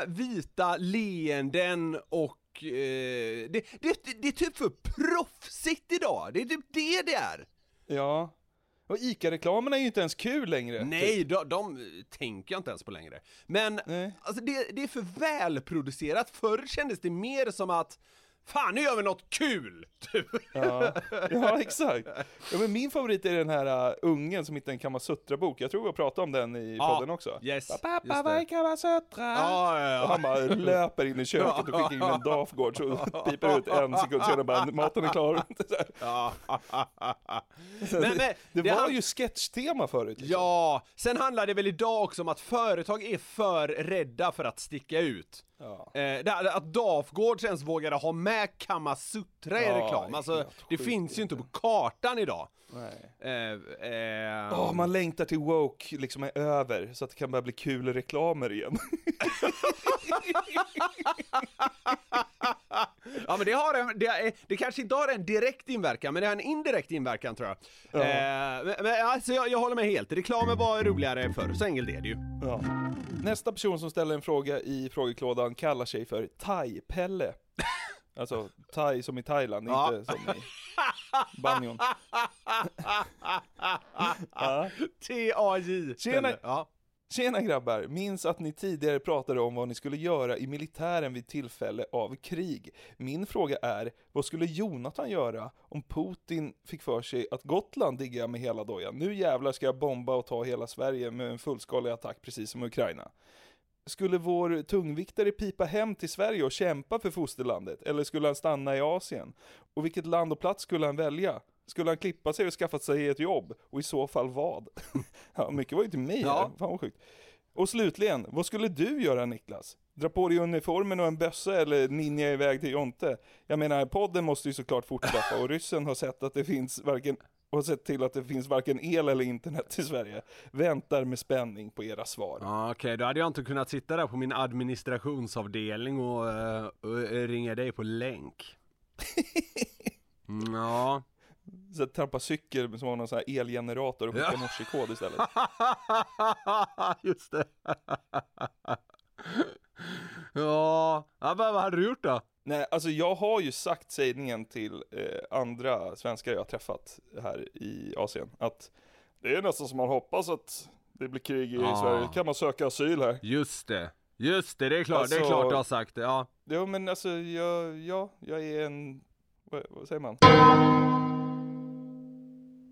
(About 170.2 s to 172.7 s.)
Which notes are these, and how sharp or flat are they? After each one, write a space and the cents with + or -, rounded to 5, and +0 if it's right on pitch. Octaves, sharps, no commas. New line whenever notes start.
D#3 -5 C4 -45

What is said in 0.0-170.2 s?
vita leenden och eh, det, det, det är typ för proffsigt idag, det är typ det det är! Ja. Och ICA-reklamerna är ju inte ens kul längre. Nej, de, de tänker jag inte ens på längre. Men Nej. alltså det, det är för välproducerat, förr kändes det mer som att Fan nu gör vi något kul! Typ. Ja, ja exakt. Ja, men min favorit är den här uh, ungen som hittade en Kamasutra-bok. Jag tror vi har pratat om den i Ja, podden också. yes, Pappa, vad är. Kamasutra? Ja, ja, ja. Och han bara löper in i köket och skickar in en Dafgård så piper ut en sekund senare bara maten är klar. Ja. Men- men, det, det det var han- ju sketchtema förut. liksom. Ja, sen handlar det väl idag också om att företag är för rädda för att sticka ut. Ja. Eh, att Dafgård ens vågade ha med Kamasutra i Ja, reklam, alltså det finns ju inte på kartan idag. Eh, eh, Åh, man längtar till woke liksom är över så att det kan börja bli kul reklamer igen. Ja men det har en, det, är, det kanske inte har en direkt inverkan, men det har en indirekt inverkan tror jag. Ja. Eh, men, men alltså jag, jag håller med helt, reklamen var roligare förr, så enkelt är det ju. Ja. Nästa person som ställer en fråga i frågeklådan kallar sig för Thai-Pelle. Alltså thai som i Thailand, Ja. inte som i banjon. ja. T-A-J. Tjena. Ja. Tjena grabbar! Minns att ni tidigare pratade om vad ni skulle göra i militären vid tillfälle av krig. Min fråga är, vad skulle Jonathan göra om Putin fick för sig att Gotland diggar med hela dojan? Nu jävlar ska jag bomba och ta hela Sverige med en fullskalig attack precis som Ukraina. Skulle vår tungviktare pipa hem till Sverige och kämpa för fosterlandet? Eller skulle han stanna i Asien? Och vilket land och plats skulle han välja? Skulle han klippa sig och skaffa sig ett jobb? Och i så fall vad? ja, mycket var ju till mig Ja. Fan vad sjukt. Och slutligen, vad skulle du göra Niklas? Dra på dig uniformen och en bössa eller ninja iväg till Jonte? Jag menar, podden måste ju såklart fortlöpa och ryssen har sett att det finns varken och sett till att det finns varken el eller internet i Sverige. Väntar med spänning på era svar. Ja, Okej, då hade jag inte kunnat sitta där på min administrationsavdelning och, eh, och ringa dig på länk. Mm, ja. Så att trampa cykel som har någon sån här elgenerator och skicka Ja. morsekod istället. Just det. Ja, vad, vad hade du gjort då? Nej, alltså jag har ju sagt sägningen till eh, andra svenskar jag har träffat här i Asien att det är nästan som man hoppas att det blir krig i Ja. Sverige, kan man söka asyl här. Just det, just det, det är klart, det är Alltså- klart du har sagt det, ja. Jo men alltså jag, ja, jag är en, vad, vad säger man?